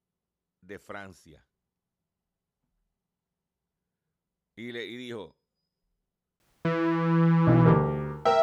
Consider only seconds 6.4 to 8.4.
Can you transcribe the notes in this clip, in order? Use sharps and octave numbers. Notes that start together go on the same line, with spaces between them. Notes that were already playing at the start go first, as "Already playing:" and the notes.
E3
B1 B2
D2 G4 A#4
A#4 E5 G5